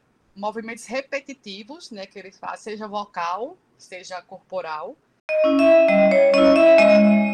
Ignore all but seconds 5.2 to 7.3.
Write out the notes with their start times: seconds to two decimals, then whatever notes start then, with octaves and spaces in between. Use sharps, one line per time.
5.29 D#5
5.44 C#4 E4
5.59 E5
5.88 G3 D#5
6.11 C#5
6.34 C#4 E4 D#5
6.56 E5
6.78 G#3 D#5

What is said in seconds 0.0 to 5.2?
movimentos repetitivos, né, que eles fazem, seja vocal, seja corporal,